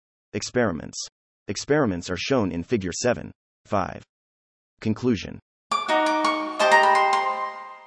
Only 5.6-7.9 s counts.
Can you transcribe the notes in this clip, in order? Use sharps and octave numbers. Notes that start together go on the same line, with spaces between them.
D6
D#4 F#4
D6
C#6
G4 C5 D#5 A5
A#5
B5
C6
C6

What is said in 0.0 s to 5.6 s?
Experiments. Experiments are shown in Figure 7. 5. Conclusion.